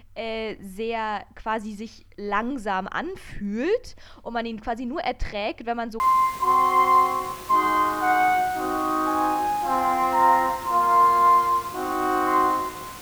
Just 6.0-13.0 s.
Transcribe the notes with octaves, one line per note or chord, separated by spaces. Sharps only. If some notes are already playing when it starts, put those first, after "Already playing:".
Already playing: C6
C4 F#4 C6
G#3 D#4 F#4 C6
F#5
C4 D#4 F#4
G#5
C4 F4
A#5
A#3 F4 C6
C4 D#4 F#4
C6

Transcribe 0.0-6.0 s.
äh, sehr quasi sich langsam anfühlt und man ihn quasi nur erträgt, wenn man so